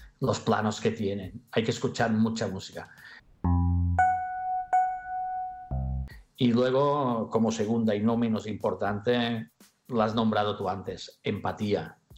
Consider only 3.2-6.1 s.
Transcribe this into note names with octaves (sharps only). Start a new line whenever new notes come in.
F2
F#5
F#5
C2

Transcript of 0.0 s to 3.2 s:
los planos que tienen. Hay que escuchar mucha música.